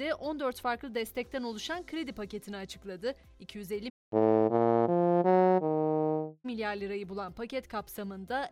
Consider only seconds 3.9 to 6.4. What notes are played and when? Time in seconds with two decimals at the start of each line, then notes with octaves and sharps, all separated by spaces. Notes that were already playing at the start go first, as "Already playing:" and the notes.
4.13 A2
4.50 A#2
4.87 F3
5.24 F#3
5.61 D#3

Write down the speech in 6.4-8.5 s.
milyar lirayı bulan paket kapsamında